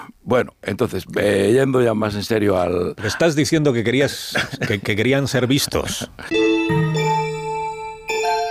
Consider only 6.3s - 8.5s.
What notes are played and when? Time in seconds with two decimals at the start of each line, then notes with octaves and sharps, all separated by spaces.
6.31 E4 A4
6.69 D#3 A#6
6.95 A4 A5 D7
8.08 A4 A5 D7 D#7
8.23 F5 G6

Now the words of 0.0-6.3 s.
Bueno, entonces, eh, yendo ya más en serio al... Estás diciendo que querías que, querían ser vistos.